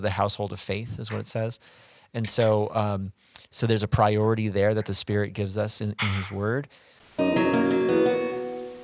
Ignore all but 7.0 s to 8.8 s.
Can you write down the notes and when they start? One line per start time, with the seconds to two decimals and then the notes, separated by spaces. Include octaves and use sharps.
7.18 F#2 D#4
7.31 E2 F#3
7.43 F#2
7.53 A#3
7.71 F#3
7.88 E2 B3
8.06 F#4